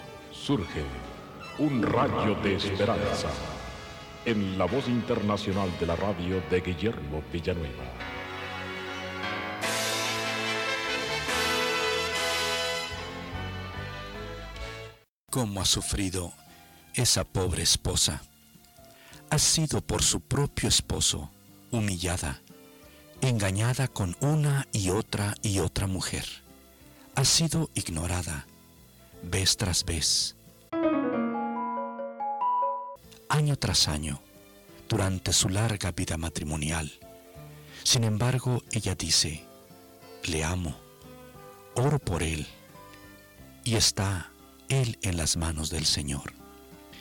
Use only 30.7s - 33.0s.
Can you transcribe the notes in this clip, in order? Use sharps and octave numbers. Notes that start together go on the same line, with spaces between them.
E4
D#4
C#4
B3
A#3 C#5
G#5
B5
C#5
C#5
G#5
B5
C#5